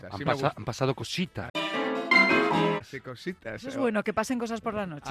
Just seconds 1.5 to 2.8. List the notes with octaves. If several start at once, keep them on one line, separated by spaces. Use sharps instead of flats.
G3 D#4 D5
A3 C4 C#4
E4
G3 A#3 C4 E4 F4 C6 C7
F3 A#3 E4 F4 G#4 C#5 G6 D#7
C3 E3 G3 G#3 D4 G#5 B5